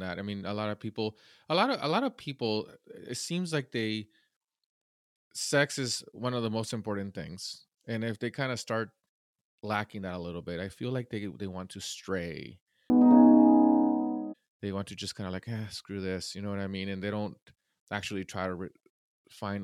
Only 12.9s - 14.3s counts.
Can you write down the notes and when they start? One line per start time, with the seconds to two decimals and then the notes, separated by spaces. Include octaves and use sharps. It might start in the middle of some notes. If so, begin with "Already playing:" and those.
Already playing: G#2 B2 G#3 B3
13.01 D#4
13.11 C#3 C#4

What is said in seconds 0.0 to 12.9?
that, I mean, a lot of people, a lot of, a lot of people, it seems like they, sex is one of the most important things. And if they kind of start lacking that a little bit, I feel like they, they want to stray.